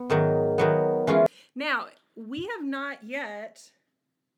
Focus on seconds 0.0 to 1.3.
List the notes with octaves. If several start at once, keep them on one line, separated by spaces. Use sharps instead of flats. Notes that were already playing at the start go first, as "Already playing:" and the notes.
Already playing: B3
G#2 D#3 F#3
D#3 F#3 B3
E3 G#3 C#4 F4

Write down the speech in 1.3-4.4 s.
Now, we have not yet